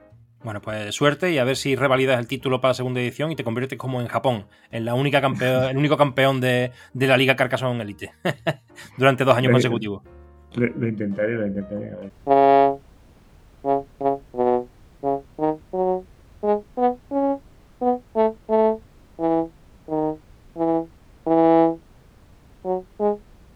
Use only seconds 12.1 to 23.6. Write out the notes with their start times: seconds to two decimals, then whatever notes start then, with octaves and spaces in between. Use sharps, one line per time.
12.27 C#3
13.65 C#3
14.01 C#3
14.35 B2
15.04 C#3
15.39 D#3
15.73 F#3
16.43 G#3
16.77 B3
17.12 C#4
17.82 B3
18.16 A3
18.50 A3
19.20 E3
19.89 D#3
20.57 E3
21.27 E3
22.65 F#3
23.00 G#3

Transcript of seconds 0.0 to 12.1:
Bueno, pues suerte y a ver si revalidas el título para la segunda edición y te conviertes como en Japón, en la única campeón, el único campeón de, la Liga Carcassonne Elite durante dos años consecutivos. Lo, intentaré, lo intentaré.